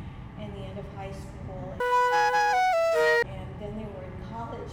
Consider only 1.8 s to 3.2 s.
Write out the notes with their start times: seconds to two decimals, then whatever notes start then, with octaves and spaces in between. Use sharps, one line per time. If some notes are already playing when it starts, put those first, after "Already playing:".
Already playing: B4
1.91 B5
2.11 G#5
2.32 G#5
2.53 F#5
2.73 E5
2.94 A#4 D#5